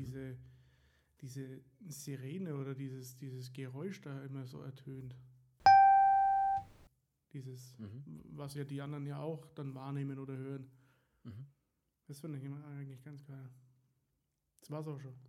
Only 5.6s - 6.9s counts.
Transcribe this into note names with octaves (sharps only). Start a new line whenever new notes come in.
G5